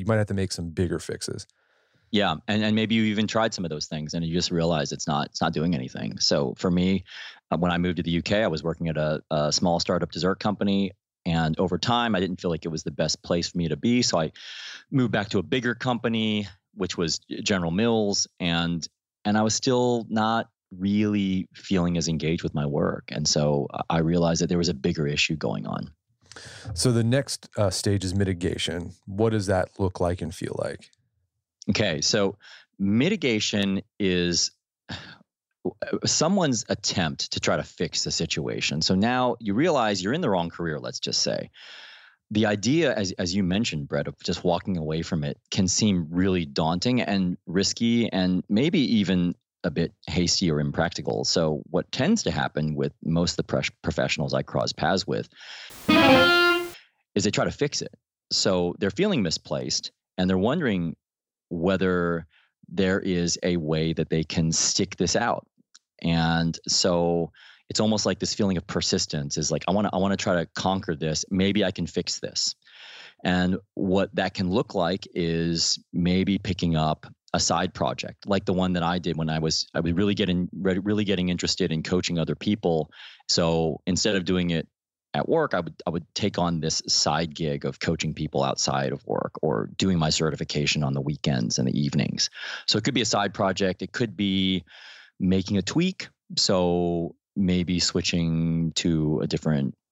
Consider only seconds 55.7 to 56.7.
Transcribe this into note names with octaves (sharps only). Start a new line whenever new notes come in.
D#4
E4
C#4
C4
F4